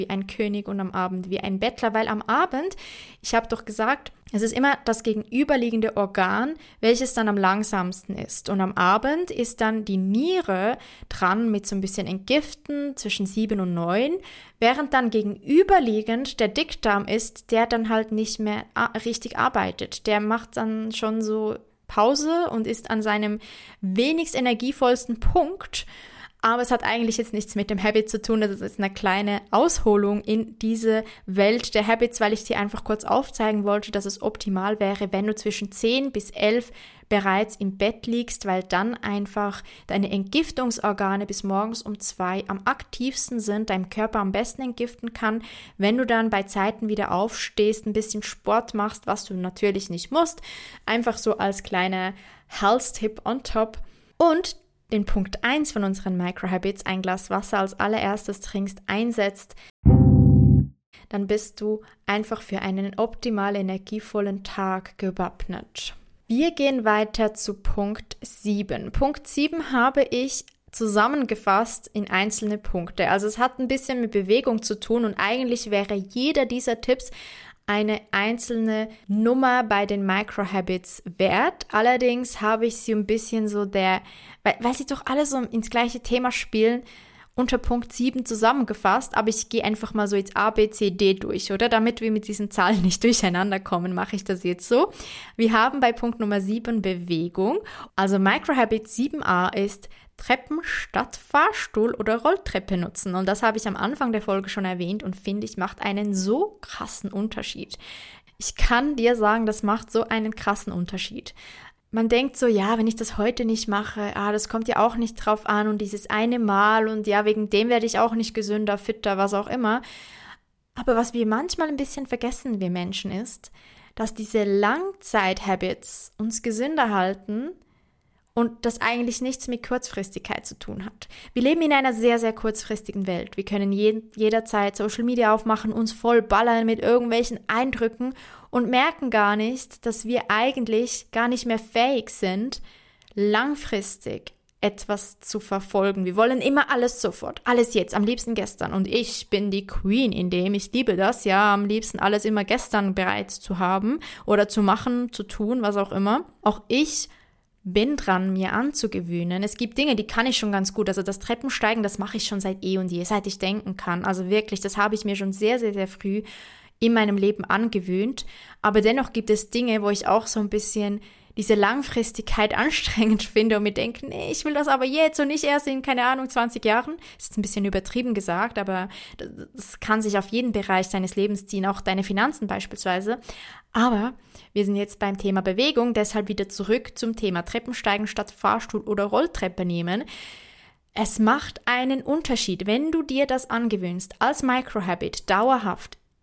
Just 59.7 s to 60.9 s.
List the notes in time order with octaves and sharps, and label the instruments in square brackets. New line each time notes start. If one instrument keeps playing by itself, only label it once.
[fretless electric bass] C#2 G2 B2 C4